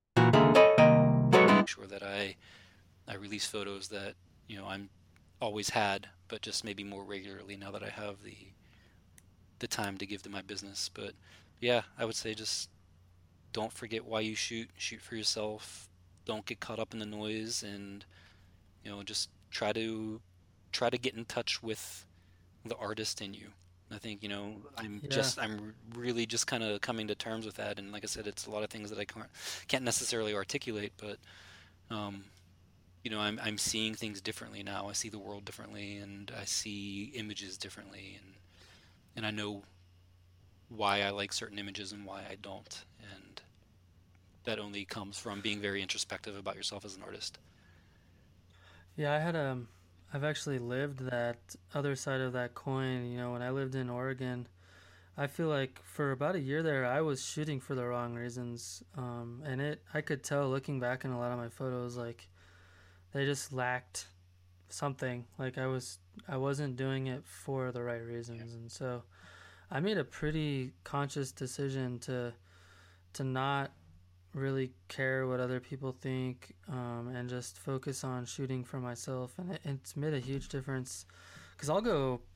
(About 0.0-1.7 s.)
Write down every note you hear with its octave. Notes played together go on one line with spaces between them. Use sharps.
A#2 E3 F#4
C#2 D3 D#3 A#3 G#4 E5
A4 C#5 D#5 G#5 B5
C2 D#3 A#3 D#5 G5
F#3 G#3 F#4 A4 B4 C#5
G3 G#3 B3 D4 E4